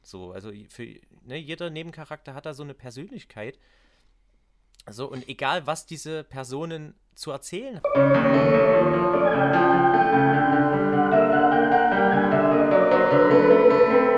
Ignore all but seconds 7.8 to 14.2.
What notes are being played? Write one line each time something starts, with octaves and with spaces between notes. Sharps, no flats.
D5
C#3 C#5
D#2
A3
D#2
F3
F3
A3 D5
G#5
C#3 G5
F3 G5
F3
A3
C#3
D3
D3
G3
D3 F#5
A#3 E5
D3 F#5
A#3 G5
A#3 F#5
G3 G5
D3 G#5
D3 E5
A#3 D#5
F#3 D5
F#3 C5
D3 B4
A3
A3
A3
C4